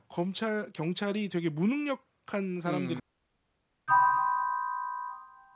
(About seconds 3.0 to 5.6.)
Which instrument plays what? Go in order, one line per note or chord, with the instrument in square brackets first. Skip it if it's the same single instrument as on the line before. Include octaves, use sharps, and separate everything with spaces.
[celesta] G5 B5 C6 D#6 G6